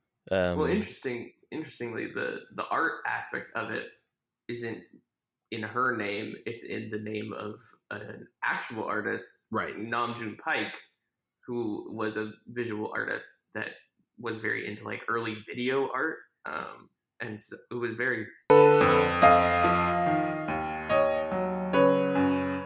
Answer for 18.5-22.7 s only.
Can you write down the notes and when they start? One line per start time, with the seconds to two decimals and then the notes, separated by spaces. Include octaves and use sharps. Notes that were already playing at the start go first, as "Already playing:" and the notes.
Already playing: D3 A4 B4
18.81 F2
19.22 F2 D#5 F5
19.64 F3
20.06 D#3
20.48 D#2
20.90 D#2 C#5 D#5
21.31 F#3
21.73 C#3 B4 C#5
22.15 F#2